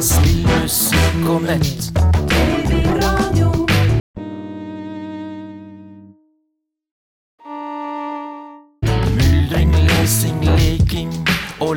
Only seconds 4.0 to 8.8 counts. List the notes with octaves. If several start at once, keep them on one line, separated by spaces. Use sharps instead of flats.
G2 A#2 D#4
D4 A#5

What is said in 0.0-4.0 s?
spill, musikk og nett. Babyradio.